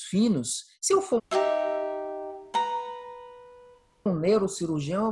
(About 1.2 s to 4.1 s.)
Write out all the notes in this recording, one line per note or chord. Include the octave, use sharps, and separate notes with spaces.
D#4 G4 G#4 E5
B4 A#5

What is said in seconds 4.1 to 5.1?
um neurocirurgião, eu